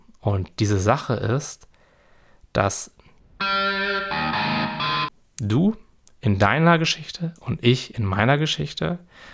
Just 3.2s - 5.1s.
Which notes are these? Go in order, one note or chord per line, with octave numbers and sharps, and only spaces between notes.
G3
D#2
D#2 G#2
D3 D#3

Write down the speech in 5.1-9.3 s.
du in deiner Geschichte und ich in meiner Geschichte